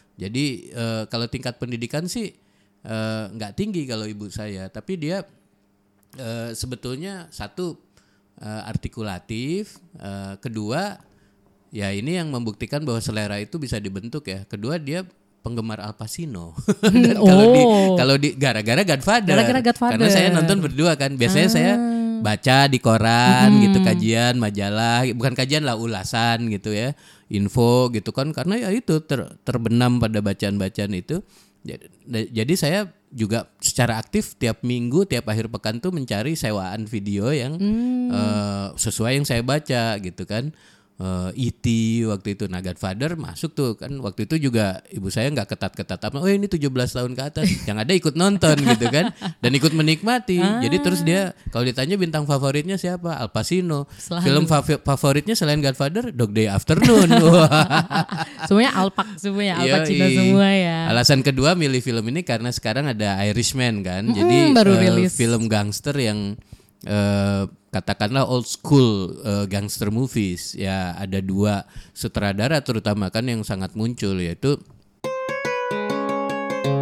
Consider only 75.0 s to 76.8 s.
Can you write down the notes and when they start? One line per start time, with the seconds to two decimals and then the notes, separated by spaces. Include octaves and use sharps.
75.04 C5
75.29 C#5
75.45 B4
75.71 G#3
75.90 C#4
76.09 C#5
76.29 C#5
76.50 C5
76.64 C#3